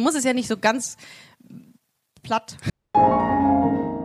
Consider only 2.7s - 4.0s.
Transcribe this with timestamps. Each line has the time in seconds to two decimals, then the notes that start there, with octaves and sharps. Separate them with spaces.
2.94 A#1 A#2 G#3 G#5
3.03 A#5
3.11 C#6
3.20 A#5
3.28 F2 C#3 G#3 C#4 G#5
3.40 G#5
3.45 F5
3.62 F2 D#3 A#3 A#5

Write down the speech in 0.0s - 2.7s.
muss es ja nicht so ganz platt.